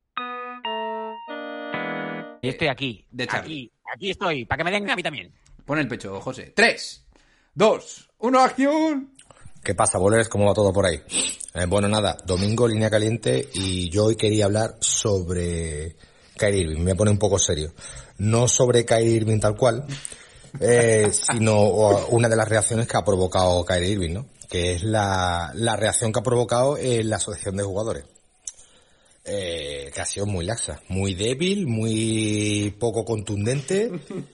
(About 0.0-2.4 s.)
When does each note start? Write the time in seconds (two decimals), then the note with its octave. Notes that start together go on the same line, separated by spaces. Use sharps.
0.17 B3 D#6
0.65 A3 A#5
1.28 A#3 D4 D#5
1.74 E3 G#3 B3